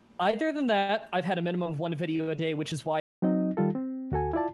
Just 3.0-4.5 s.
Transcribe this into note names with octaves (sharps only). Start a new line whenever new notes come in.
F#3 C4 D#4 D#5
D#3 G3 F4 A4
C4
D2 F#4 A4 G#5
E4 F4 D5 A5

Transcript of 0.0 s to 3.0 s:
Other than that, I've had a minimum of one video a day, which is why